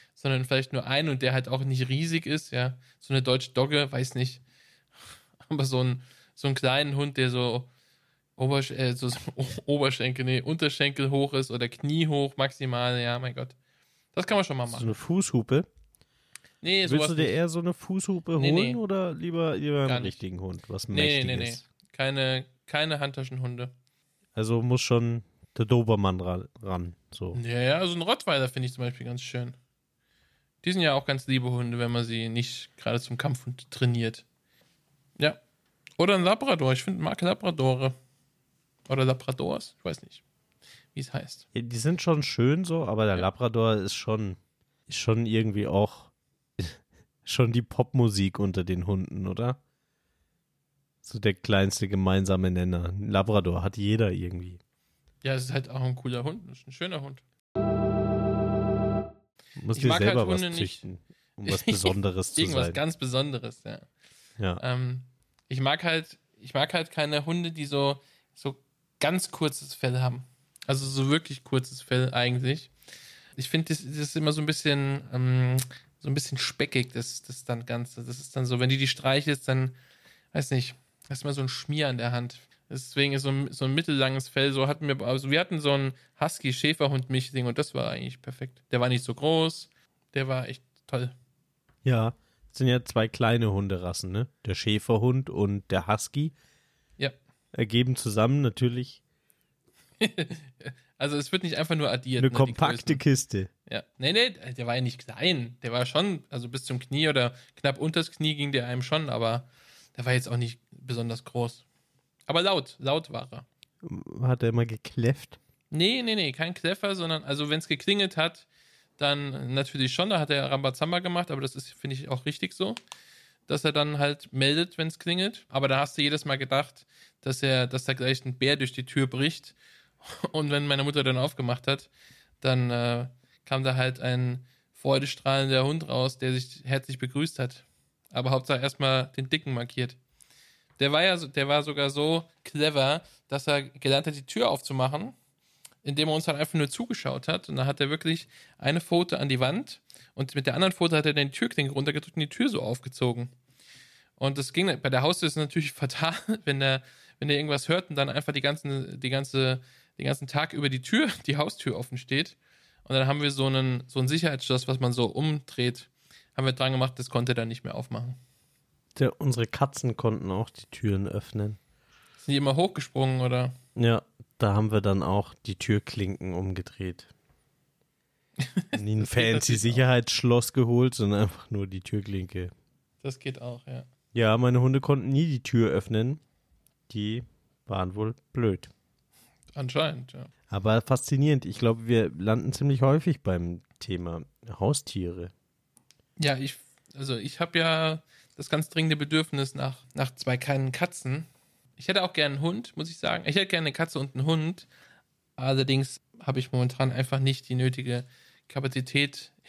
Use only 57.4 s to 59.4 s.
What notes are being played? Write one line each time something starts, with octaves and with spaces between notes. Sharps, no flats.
D#2 A2 G3 E4 G4 E5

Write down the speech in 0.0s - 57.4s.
sondern vielleicht nur einen und der halt auch nicht riesig ist, ja. So eine deutsche Dogge, weiß nicht. Aber so ein, so einen kleinen Hund, der so, Obersch äh, so Oberschenkel, nee, Unterschenkel hoch ist oder Knie hoch maximal, ja, mein Gott. Das kann man schon mal machen. So eine Fußhupe? Nee, sowas Willst du dir nicht. eher so eine Fußhupe nee, holen nee. oder lieber, lieber einen richtigen Hund, was nee, mächtig nee, nee, nee. Keine, keine Handtaschenhunde. Also muss schon der Dobermann ran, so. Ja, ja, also ein Rottweiler finde ich zum Beispiel ganz schön. Die sind ja auch ganz liebe Hunde, wenn man sie nicht gerade zum Kampfhund trainiert. Ja. Oder ein Labrador. Ich finde, mag Labradore. Oder Labradors. Ich weiß nicht, wie es heißt. Ja, die sind schon schön so, aber der ja. Labrador ist schon, ist schon irgendwie auch schon die Popmusik unter den Hunden, oder? So der kleinste gemeinsame Nenner. Ein Labrador hat jeder irgendwie. Ja, es ist halt auch ein cooler Hund, ist ein schöner Hund.